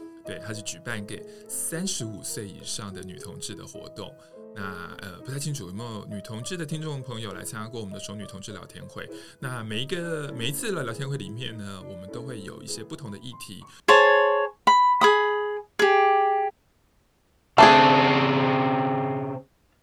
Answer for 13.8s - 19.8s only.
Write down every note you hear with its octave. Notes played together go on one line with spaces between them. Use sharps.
G#4 C5 C#5 A5
B5
G#4 B5 D#6
G4 G#4
C#3 A3 C4 D4 G#4 F5 A5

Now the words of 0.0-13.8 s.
对，它是举办给三十五岁以上的女同志的活动。那呃，不太清楚有没有女同志的听众朋友来参加过我们的熟女同志聊天会。那每一个每一次的聊天会里面呢，我们都会有一些不同的议题，